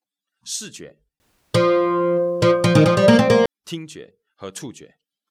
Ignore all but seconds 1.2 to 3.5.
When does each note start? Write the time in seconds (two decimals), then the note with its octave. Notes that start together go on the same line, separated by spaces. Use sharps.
1.54 F3
2.42 F3
2.64 F3
2.75 D#3
2.86 F3
2.97 G3
3.08 A#3
3.19 C4
3.30 A#3